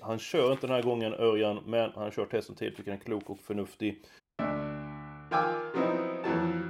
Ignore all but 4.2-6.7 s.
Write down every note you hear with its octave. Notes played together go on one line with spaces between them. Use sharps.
D2 D4 E5
D#3 F4 G5 G#5 D6 E6
F3 F#3 B3 C4 D#4 E4
F2 E3 F#3 A5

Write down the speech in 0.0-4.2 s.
Han kör inte den här gången, Örjan, men han har kört till. Tycker han är en klok och förnuftig